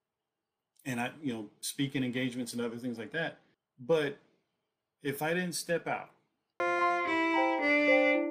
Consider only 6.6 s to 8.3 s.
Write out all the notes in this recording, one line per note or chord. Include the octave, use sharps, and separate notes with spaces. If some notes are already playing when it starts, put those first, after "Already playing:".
Already playing: F4 C5
F5 C6
E4 G4
C5 G5 A#5
D4 A4
C5 G5
E4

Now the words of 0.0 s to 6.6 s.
and I, you know, speaking engagements and other things like that. But if I didn't step out